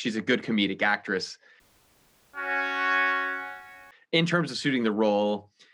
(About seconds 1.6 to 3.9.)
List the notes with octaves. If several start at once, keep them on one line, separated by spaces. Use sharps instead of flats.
C#4 F#4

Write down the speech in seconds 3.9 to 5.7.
in terms of suiting the role